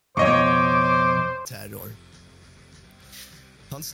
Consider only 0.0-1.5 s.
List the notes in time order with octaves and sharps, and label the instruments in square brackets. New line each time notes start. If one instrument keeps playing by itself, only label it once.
[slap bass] F2 B2 [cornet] C5 [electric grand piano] C#5 D#5 C#6 [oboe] D6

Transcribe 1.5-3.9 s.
terror. Hans